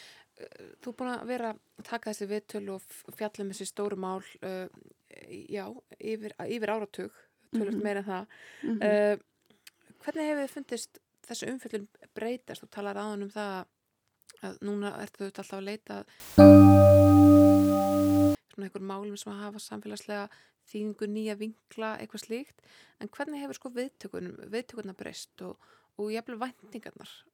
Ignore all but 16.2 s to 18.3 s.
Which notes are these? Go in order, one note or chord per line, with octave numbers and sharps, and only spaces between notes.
G2 D4 D5 G5 D#6